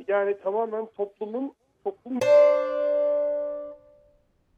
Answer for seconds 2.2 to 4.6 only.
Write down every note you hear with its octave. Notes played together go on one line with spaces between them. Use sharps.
D4 C5